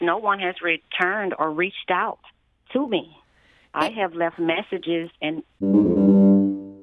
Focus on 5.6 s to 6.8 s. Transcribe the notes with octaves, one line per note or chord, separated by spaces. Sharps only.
G2
G#2
F2
G2
G2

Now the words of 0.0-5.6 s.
No one has returned or reached out to me. I have left messages and